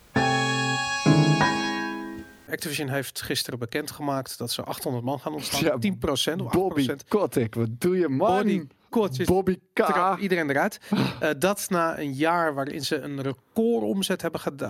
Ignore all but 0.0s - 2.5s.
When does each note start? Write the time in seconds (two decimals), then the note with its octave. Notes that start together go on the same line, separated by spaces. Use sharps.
0.16 C3 A3 C#5 G5 G#5 A6
1.06 D3 D#3 G#3 C4 E4
1.41 B5 G6 A#6